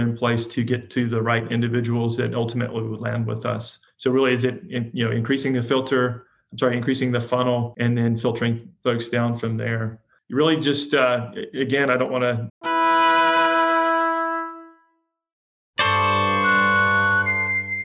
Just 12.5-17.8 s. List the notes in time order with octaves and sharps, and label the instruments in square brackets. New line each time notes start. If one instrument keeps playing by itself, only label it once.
[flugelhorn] E4 [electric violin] B4
[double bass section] G2 [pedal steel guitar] A4 C5 D5 [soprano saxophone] C#6
[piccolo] F#6
C7